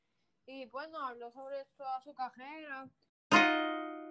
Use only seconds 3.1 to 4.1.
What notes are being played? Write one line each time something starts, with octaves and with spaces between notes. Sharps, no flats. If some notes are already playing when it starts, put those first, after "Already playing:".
D#4 F4 F#4 D#5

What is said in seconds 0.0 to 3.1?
y nos habló sobre toda su carrera,